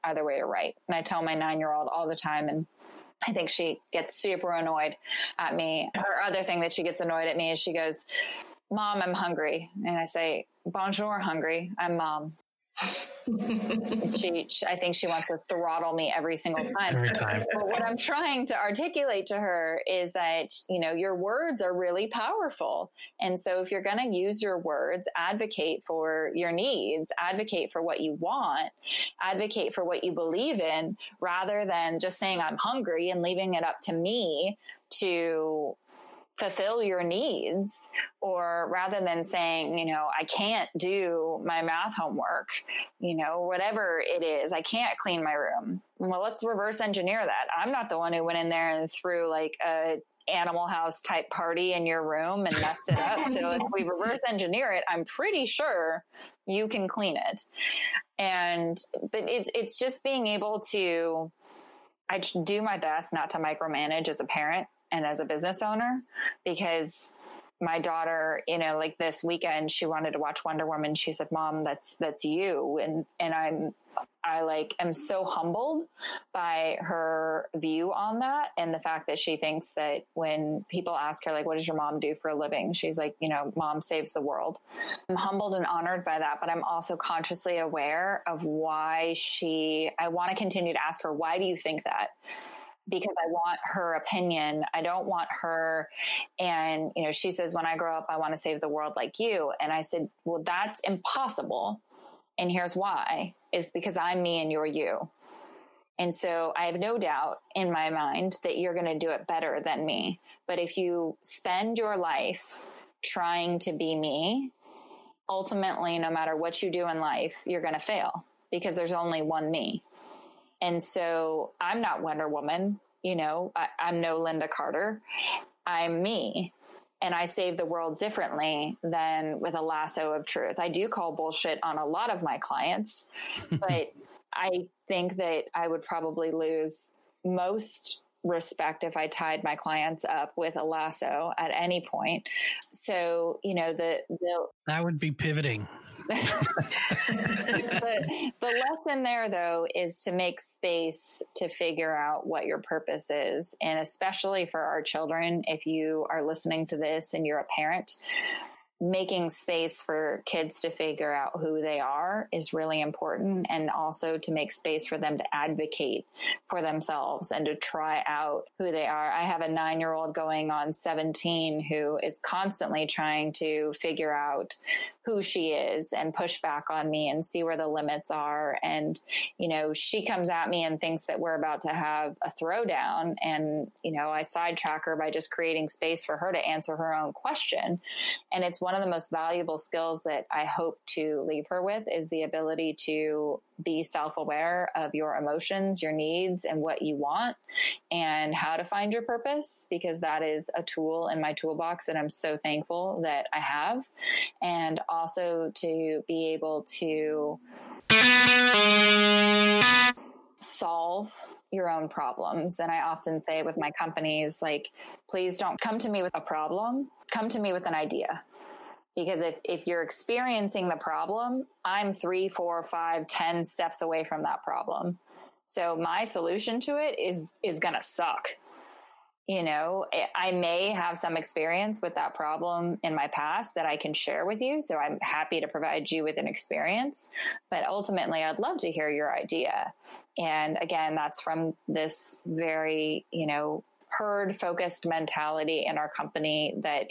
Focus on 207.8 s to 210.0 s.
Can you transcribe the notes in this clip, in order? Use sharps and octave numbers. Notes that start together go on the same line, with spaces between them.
A3
B3
B3
G#3
B3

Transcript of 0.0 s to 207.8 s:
either way you're right. And I tell my nine year old all the time and I think she gets super annoyed at me. Her other thing that she gets annoyed at me is she goes, Mom, I'm hungry. And I say, Bonjour, hungry. I'm mom she, she, I think she wants to throttle me every single time. Every time. But what I'm trying to articulate to her is that, you know, your words are really powerful. And so if you're going to use your words, advocate for your needs, advocate for what you want, advocate for what you believe in, rather than just saying, I'm hungry and leaving it up to me to fulfill your needs or rather than saying you know i can't do my math homework you know whatever it is i can't clean my room. Well let's reverse engineer that. I'm not the one who went in there and threw like a animal house type party in your room and messed it up. So if we reverse engineer it i'm pretty sure you can clean it. And but it's it's just being able to I do my best not to micromanage as a parent and as a business owner because my daughter, you know, like this weekend, she wanted to watch Wonder Woman. She said, "Mom, that's that's you," and and I'm I like am so humbled by her view on that and the fact that she thinks that when people ask her like what does your mom do for a living? She's like you know mom saves the world. I'm humbled and honored by that but i'm also consciously aware of why she i want to continue to ask her why do you think that because I want her opinion. I don't want her. And, you know, she says, when I grow up, I want to save the world like you. And I said, well, that's impossible. And here's why is because I'm me and you're you. And so I have no doubt in my mind that you're going to do it better than me. But if you spend your life trying to be me, ultimately, no matter what you do in life, you're going to fail because there's only one me. And so I'm not Wonder Woman, you know, I, am no Lynda Carter. I'm me. And I save the world differently than with a lasso of truth. I do call bullshit on a lot of my clients, but I think that I would probably lose most respect if I tied my clients up with a lasso at any point. So, you know, the, the that would be pivoting the, the lesson there, though, is to make space to figure out what your purpose is. And especially for our children, if you are listening to this and you're a parent, making space for kids to figure out who they are is really important and also to make space for them to advocate for themselves and to try out who they are. I have a 9-year-old going on 17 who is constantly trying to figure out who she is and push back on me and see where the limits are. And you know she comes at me and thinks that we're about to have a throwdown. And you know I sidetrack her by just creating space for her to answer her own question. And it's one of the most valuable skills that I hope to leave her with is the ability to be self aware of your emotions, your needs, and what you want, and how to find your purpose, because that is a tool in my toolbox that I'm so thankful that I have. And also to be able to